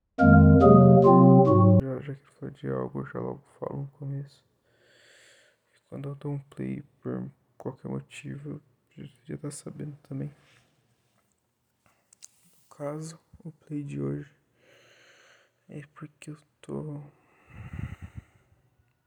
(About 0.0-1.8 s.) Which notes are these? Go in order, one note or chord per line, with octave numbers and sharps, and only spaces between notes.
F2 D#3 G#3 A#3 A#4
C3 F#3 G#3 A#3 G#4
C3 F#3 C4 F4
G#2 F#3 F#4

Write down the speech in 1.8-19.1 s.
eu já, já quero falar de algo, eu já logo falo no começo. E quando eu dou um play por qualquer motivo, eu já estar sabendo também. No caso, o play de hoje é porque eu tô